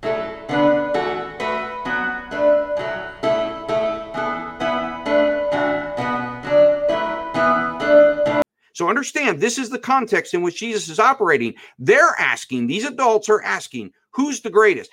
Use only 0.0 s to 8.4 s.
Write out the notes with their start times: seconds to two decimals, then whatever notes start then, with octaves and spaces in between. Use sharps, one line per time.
0.03 F#3 A3 E4 A4
0.49 D3 B3 D4 B4
0.94 E3 A3 F#4 A4
1.40 A3 F#4 B4
1.85 F#3 B3 F#4
2.31 A3 D4 B4
2.77 A2 F#3 A3
3.23 A3 E4 A4
3.68 A3 E4 A4
4.14 E3 B3 E4 A4
4.60 E3 B3 E4 B4
5.06 A3 D4 B4
5.52 A2 E3 D4 F#4
5.97 B2 B3 E4 B4
6.43 D3 F#3 D4
6.88 F#3 A3 E4 B4
7.34 E3 B3 E4 B4
7.80 E3 A3 D4
8.26 A2 E3 A3 D4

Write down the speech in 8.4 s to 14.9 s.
So understand this is the context in which Jesus is operating. They're asking, these adults are asking, who's the greatest?